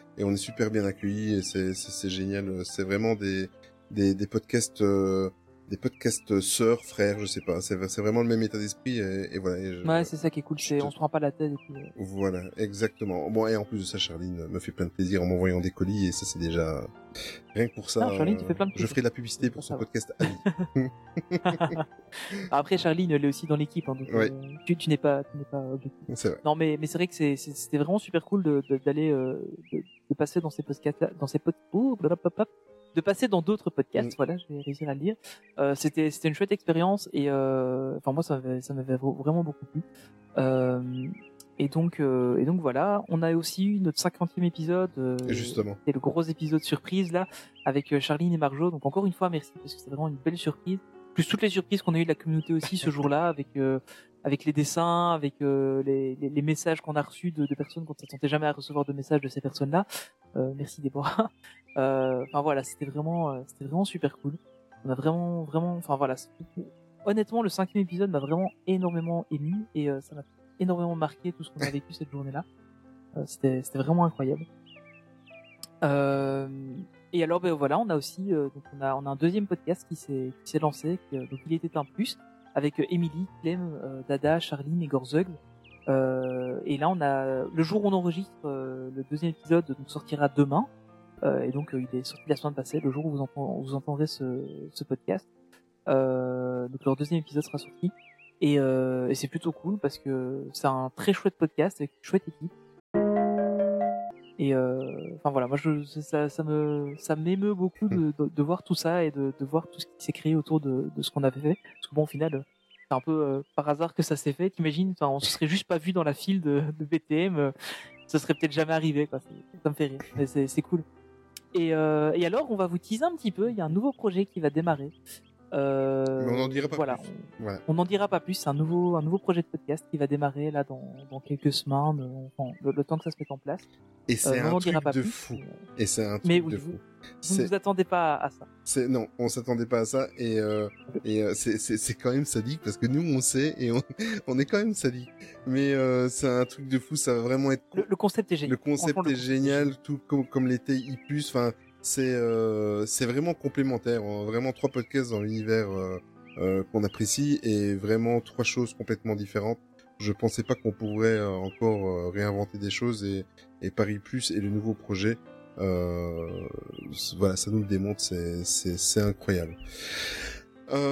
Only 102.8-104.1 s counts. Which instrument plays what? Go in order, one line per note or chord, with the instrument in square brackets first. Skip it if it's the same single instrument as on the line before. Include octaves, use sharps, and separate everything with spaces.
[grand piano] G#3 [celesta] F4
[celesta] F5
D5
D5
F5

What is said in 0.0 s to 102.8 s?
et on est super bien accueillis et c'est c'est- c'est génial. C'est vraiment des des, des podcasts euh, des podcasts sœurs, frères, je sais pas. C'est vraiment le même état d'esprit et, et voilà. et je- Ouais, c'est ça qui est cool. C'est on se prend pas la tête et puis. euh, voilà, exactement. Bon, et en plus de ça, Charline me fait plein de plaisir en m'envoyant des colis, et ça, c'est déjà rien que pour ça. Non, Charline, tu euh, fais plein de Je ferai de la publicité pour Ça son va. podcast Ami. Après, Charline, elle est aussi dans l'équipe, hein, donc Ouais. euh, tu, tu n'es pas, tu n'es pas objectif. Non, mais mais c'est vrai que c'est c'était vraiment super cool de de- d'aller euh, de, de passer dans ces podcasts, dans ces pod, blablabla, de passer dans d'autres podcasts. Mm. Voilà, je vais réussir à le dire. Euh, c'était c'était une chouette expérience et euh, enfin moi ça m'avait ça m'avait vra- vraiment beaucoup plu. Euh, et donc euh, et donc voilà, on a aussi eu notre 50e épisode. Euh, Et justement. c'est le gros épisode surprise là avec Charline et Marjo. Donc encore une fois merci parce que c'est vraiment une belle surprise. Plus toutes les surprises qu'on a eu de la communauté aussi ce jour-là avec euh, avec les dessins, avec euh, les, les, les messages qu'on a reçus de, de personnes qu'on ne s'attendait jamais à recevoir de messages de ces personnes-là. Euh, merci Déborah. Euh, Enfin voilà, c'était vraiment euh, c'était vraiment super cool. On a vraiment vraiment enfin voilà. Honnêtement, le cinquième épisode m'a vraiment énormément ému et euh, ça m'a énormément marqué tout ce qu'on a vécu cette journée-là. C'était c'était vraiment incroyable. Euh, et alors ben voilà, on a aussi euh, donc on a on a un deuxième podcast qui s'est qui s'est lancé, donc il était un plus avec Émilie, Clem, Dada, Charline et Gorzug. Et là on a le jour où on enregistre le deuxième épisode donc sortira demain. Euh, et donc euh, il est sorti la semaine passée, le jour où vous, entend- entendrez ce, ce podcast. Euh, donc leur deuxième épisode sera sorti. Et, et c'est plutôt cool parce que c'est un très chouette podcast avec une chouette équipe.